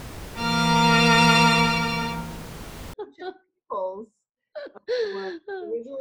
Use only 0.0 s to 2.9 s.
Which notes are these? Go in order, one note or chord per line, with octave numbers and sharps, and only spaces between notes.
E3 A#3 A#4 D6 F6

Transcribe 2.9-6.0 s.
ancient peoples, uh, original